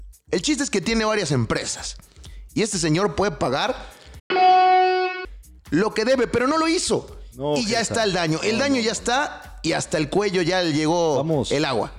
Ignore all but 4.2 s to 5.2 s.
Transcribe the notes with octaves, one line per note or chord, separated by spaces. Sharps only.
F#4 F#5